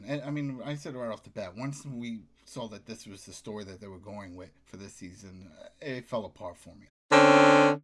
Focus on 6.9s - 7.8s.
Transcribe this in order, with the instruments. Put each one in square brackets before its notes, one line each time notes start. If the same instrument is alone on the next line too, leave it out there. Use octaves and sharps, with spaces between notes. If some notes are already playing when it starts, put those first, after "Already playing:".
[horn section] D3 C4 C#4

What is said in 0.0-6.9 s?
I mean, I said right off the bat, once we saw that this was the story that they were going with for this season, it fell apart for me.